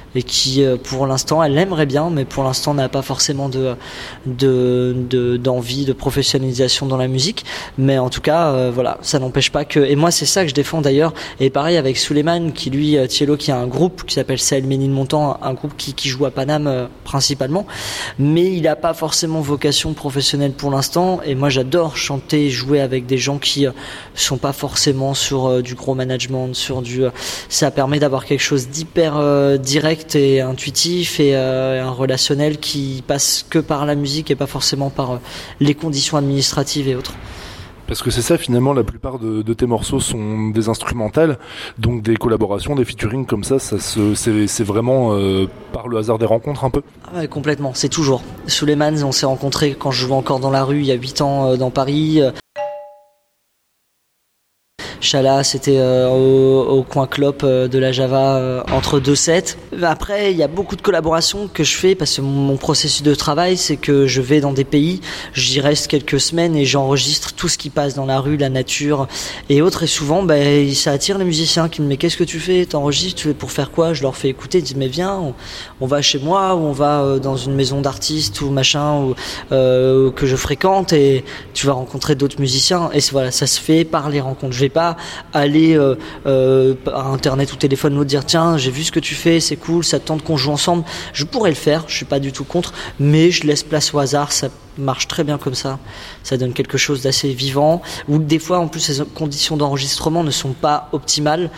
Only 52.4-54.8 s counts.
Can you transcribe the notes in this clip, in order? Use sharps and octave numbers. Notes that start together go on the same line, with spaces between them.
D5 G#5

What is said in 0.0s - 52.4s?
et qui euh, pour l'instant elle aimerait bien mais pour l'instant n'a pas forcément de d'envie de, professionnalisation dans la musique. Mais en tout cas euh, voilà ça n'empêche pas que et moi c'est ça que je défends d'ailleurs. Et pareil avec Suleiman qui lui euh, Thielo qui a un groupe qui s'appelle Sahel Ménine Montant un groupe qui, qui joue à Paname principalement. Mais il n'a pas forcément vocation professionnelle pour l'instant. Et moi j'adore chanter et jouer avec des gens qui sont pas forcément sur du gros management sur du ça permet d'avoir quelque chose d'hyper direct et intuitif et euh, un relationnel qui passe que par la musique et pas forcément par euh, les conditions administratives et autres. Parce que c'est ça finalement, la plupart de, tes morceaux sont des instrumentales, donc des collaborations, des featuring comme ça, ça c'est vraiment euh, par le hasard des rencontres un peu? Ah complètement, c'est toujours. Suleiman, on s'est rencontrés quand je jouais encore dans la rue il y a 8 ans euh, dans Paris.